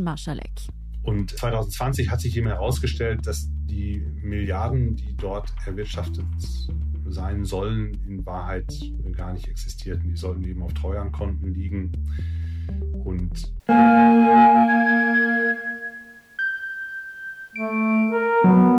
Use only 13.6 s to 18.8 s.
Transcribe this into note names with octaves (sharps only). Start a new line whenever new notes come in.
A#3 G#5
G#6
G6
A3 D7
A#4
F#3 B3